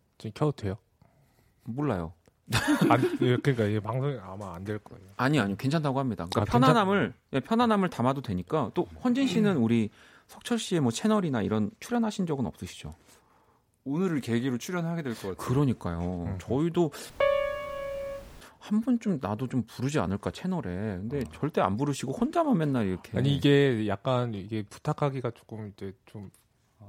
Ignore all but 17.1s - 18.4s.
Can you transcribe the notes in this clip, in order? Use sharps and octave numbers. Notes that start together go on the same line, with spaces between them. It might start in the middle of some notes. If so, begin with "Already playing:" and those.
C#5 D5 C#6